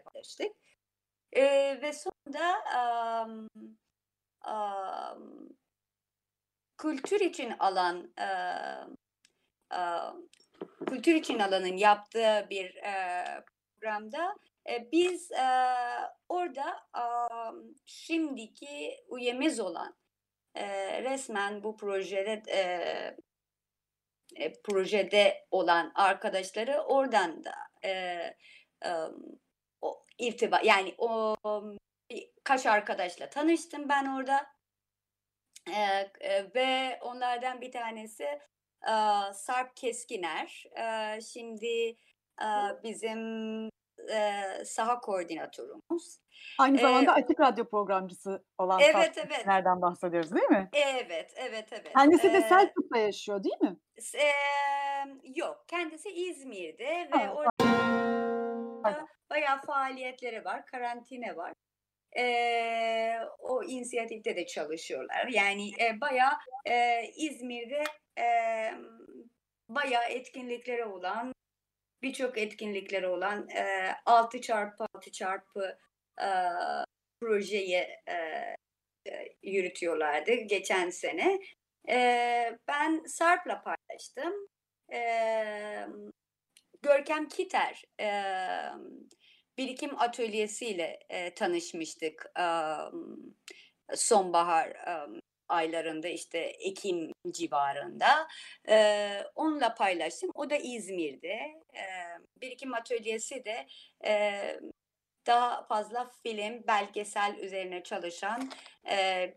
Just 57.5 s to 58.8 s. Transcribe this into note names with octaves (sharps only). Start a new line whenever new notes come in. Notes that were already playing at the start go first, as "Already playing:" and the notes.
A#3 C4 A#4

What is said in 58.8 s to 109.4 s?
pardon. bayağı faaliyetleri var, karantina var. E, o inisiyatifte de çalışıyorlar. Yani e, bayağı e, İzmir'de e, bayağı etkinlikleri olan, birçok etkinlikleri olan e, 6 çarpı 6 çarpı e, projeyi e, e, yürütüyorlardı geçen sene. E, ben Sarp'la paylaştım. E, Görkem Kiter e, birikim atölyesiyle e, tanışmıştık e, sonbahar e, aylarında işte Ekim civarında. E, onunla paylaştım. O da İzmir'de. E, birikim atölyesi de e, daha fazla film, belgesel üzerine çalışan e,